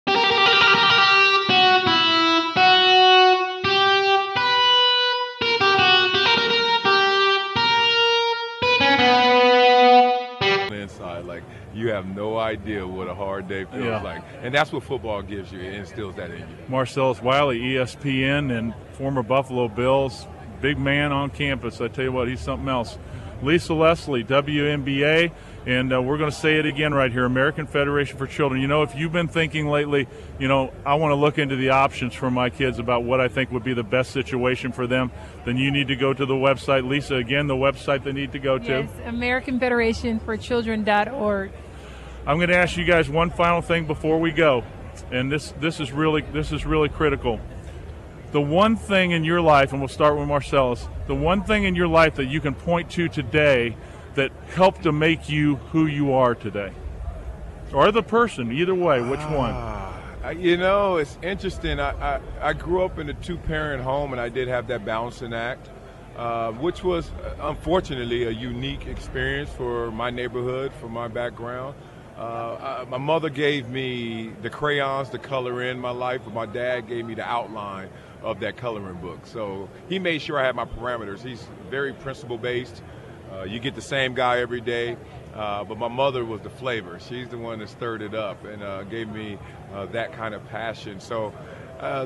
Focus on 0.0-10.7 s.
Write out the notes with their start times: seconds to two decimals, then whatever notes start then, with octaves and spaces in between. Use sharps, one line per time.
0.08 G4
0.16 A#4
0.23 G4
0.31 A#4
0.37 G4
0.46 A#4
0.53 G4
0.61 A#4
0.67 G4
0.75 A#4
0.83 G4
0.90 A#4
0.98 G4
1.50 F#4
1.87 E4
2.57 F#4
3.65 G4
4.36 B4
5.42 A#4
5.61 G4
5.79 F#4
6.14 G4
6.25 A#4
6.37 A#4
6.50 A#4
6.86 G4
7.56 A#4
8.63 B4
8.81 C#4
8.99 B3
10.42 G3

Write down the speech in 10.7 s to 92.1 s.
the inside, like you have no idea what a hard day feels yeah. like, and that's what football gives you. It instills that in you. Marcellus Wiley, ESPN, and former Buffalo Bills, big man on campus. I tell you what, he's something else. Lisa Leslie, WNBA, and uh, we're going to say it again right here American Federation for Children. You know, if you've been thinking lately, you know, I want to look into the options for my kids about what I think would be the best situation for them, then you need to go to the website. Lisa, again, the website they need to go to. Yes, American Federation for Children.org. I'm going to ask you guys one final thing before we go, and this this is really this is really critical the one thing in your life, and we'll start with Marcellus, the one thing in your life that you can point to today that helped to make you who you are today? Or the person, either way, which uh, one? You know, it's interesting. I, I, I grew up in a two parent home and I did have that balancing act. uh, which was uh, unfortunately a unique experience for my neighborhood, for my background. Uh, my mother gave me the crayons to color in my life, but my dad gave me the outline of that coloring book. So he made sure I had my parameters. He's very principle based. Uh, you get the same guy every day. Uh, but my mother was the flavor. She's the one that stirred it up and uh, gave me uh, that kind of passion. So uh,